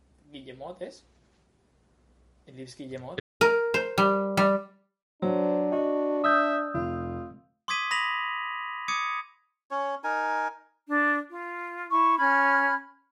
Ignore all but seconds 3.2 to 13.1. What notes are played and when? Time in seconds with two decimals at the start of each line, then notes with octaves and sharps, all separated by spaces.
3.41 A#4
3.74 C5
3.98 G3
4.37 G3
5.22 F#3 D4 C5
5.72 F#4 D#5
6.24 E5 D#6 E6 G6
6.74 F1 F4
7.68 C6 D6 D#6 G#6 B6 D#7
7.91 B5 D#6 A#6 B6 F7 F#7
8.88 D6 D#6 G#6 C#7 D#7
9.71 C#4 C#5
10.04 D#4 A#4 G#5
10.86 D4
11.30 F4
11.91 E4 C#6
12.18 C#4 B5 F6 G#6